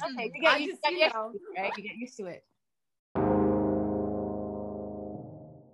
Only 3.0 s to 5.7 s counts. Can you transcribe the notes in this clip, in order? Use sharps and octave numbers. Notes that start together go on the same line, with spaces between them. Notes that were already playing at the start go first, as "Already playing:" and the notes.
D#2 G#2 C3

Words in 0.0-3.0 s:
Okay, you I you just, get you used to it, right? You get used to it.